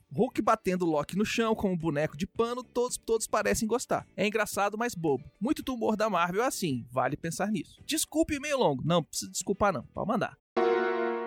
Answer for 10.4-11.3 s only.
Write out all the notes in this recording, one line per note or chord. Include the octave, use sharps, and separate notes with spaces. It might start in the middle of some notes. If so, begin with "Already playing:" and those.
A#3 F4 F#4 A#4 E5 F#5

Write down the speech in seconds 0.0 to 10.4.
Hulk batendo Loki no chão com um boneco de pano, todos, todos parecem gostar. É engraçado, mas bobo. Muito tumor da Marvel é assim, vale pensar nisso. Desculpe meio longo, não precisa desculpar não, pode mandar.